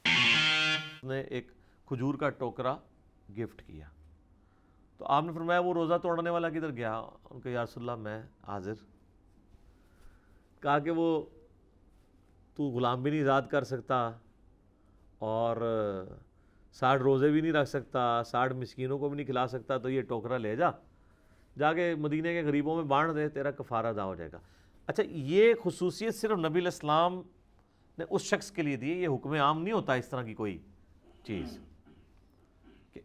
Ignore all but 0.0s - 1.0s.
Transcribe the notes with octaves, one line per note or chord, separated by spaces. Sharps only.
E2
B2
A#2
D#3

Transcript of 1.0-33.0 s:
نے ایک کھجور کا ٹوکرا گفٹ کیا۔ تو آپ نے فرمایا وہ روزہ توڑنے والا کدھر گیا؟ ان کا یا رسول اللہ، میں حاضر۔ کہا کہ وہ تو غلام بھی نہیں آزاد کر سکتا اور ساٹھ روزے بھی نہیں رکھ سکتا ساٹھ مسکینوں کو بھی نہیں کھلا سکتا، تو یہ ٹوکرا لے جا۔ جا کے مدینہ کے غریبوں میں بانٹ دے، تیرا کفارہ ادا ہو جائے گا۔ اچھا یہ خصوصیت صرف نبی الاسلام نے اس شخص کے لیے دی، یہ حکم عام نہیں ہوتا اس طرح کی کوئی چیز۔ کہ